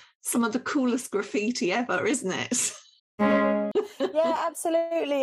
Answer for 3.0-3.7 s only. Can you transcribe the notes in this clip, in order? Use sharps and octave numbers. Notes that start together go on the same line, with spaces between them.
G#3 C#4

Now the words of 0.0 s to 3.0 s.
some of the coolest graffiti ever, isn't it?